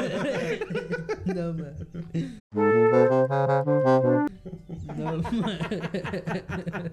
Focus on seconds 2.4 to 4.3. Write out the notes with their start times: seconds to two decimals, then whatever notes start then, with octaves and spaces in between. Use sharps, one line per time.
2.55 G#2 A4
2.72 A#2
2.91 B2 C5
3.09 C3
3.28 C#3 C5
3.47 C#3
3.65 D3 C5
3.84 C3
4.03 B2 D4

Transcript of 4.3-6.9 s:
No, ma.